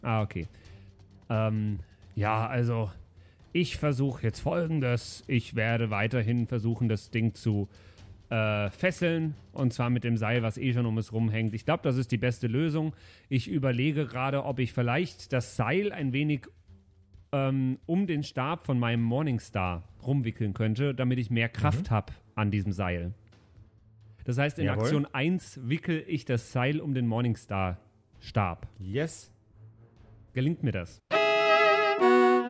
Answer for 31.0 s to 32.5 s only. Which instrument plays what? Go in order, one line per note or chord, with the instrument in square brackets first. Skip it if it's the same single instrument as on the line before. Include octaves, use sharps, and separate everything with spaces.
[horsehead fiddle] G#4 E5
[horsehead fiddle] B3 [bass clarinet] F#4